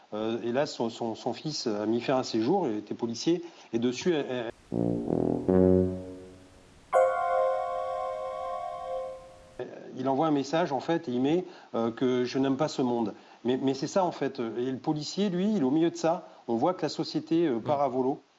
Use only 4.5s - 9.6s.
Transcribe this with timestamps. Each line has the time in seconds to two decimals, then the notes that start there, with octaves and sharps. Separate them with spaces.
4.72 A#1
5.05 E1
5.48 F#2
6.93 C5 D#5 F5 F#5 C6 C#6